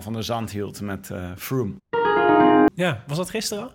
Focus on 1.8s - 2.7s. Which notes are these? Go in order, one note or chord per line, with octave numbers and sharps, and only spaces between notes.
A#4
G#4
F4
D#4
C4